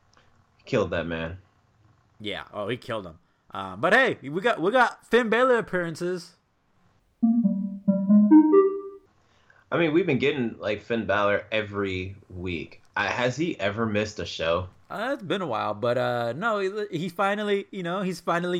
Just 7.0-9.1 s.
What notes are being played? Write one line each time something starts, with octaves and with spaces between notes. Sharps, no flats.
A#3
G3
G3
G#3
D#4
G4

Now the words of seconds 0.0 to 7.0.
Killed that man. Yeah. Oh, he killed him. Um, but hey, we got we got Finn Balor appearances.